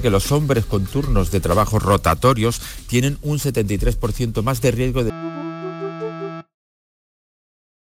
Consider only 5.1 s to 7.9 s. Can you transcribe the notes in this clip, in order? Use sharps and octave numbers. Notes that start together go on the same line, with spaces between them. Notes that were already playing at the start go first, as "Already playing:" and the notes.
Already playing: E3
E4
D4
E4
F#4
G4
A4
G4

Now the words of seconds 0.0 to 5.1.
que los hombres con turnos de trabajo rotatorios tienen un 73% más de riesgo de